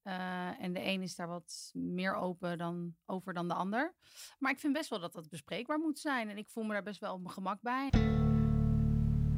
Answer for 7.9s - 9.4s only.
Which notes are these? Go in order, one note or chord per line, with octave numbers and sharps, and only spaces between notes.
D1 A3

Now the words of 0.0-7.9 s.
Uh, en de een is daar wat meer open dan, over dan de ander. Maar ik vind best wel dat dat bespreekbaar moet zijn. En ik voel me daar best wel op mijn gemak bij.